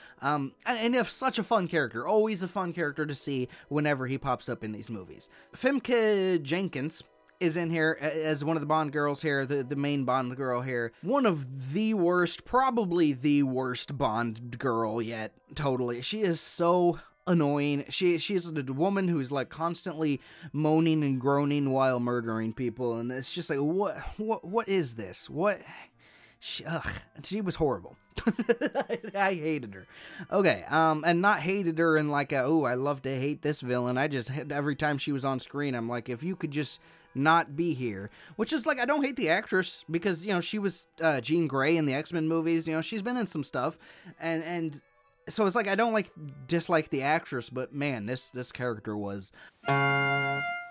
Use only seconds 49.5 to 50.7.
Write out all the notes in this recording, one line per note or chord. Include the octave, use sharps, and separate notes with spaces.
C#3 F5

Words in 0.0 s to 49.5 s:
Um, and, if such a fun character, always a fun character to see whenever he pops up in these movies. Famke Janssen is in here as one of the Bond girls here, the, the main Bond girl here. One of the worst, probably the worst Bond girl yet, totally. She is so annoying. She she's a woman who's like constantly moaning and groaning while murdering people, and it's just like what what what is this? What she, ugh, she was horrible. I hated her. Okay, um, and not hated her in like a oh I love to hate this villain. I just every time she was on screen, I'm like if you could just not be here. Which is like I don't hate the actress because you know she was uh, Jean Grey in the X Men movies. You know she's been in some stuff, and and so it's like I don't like dislike the actress, but man, this this character was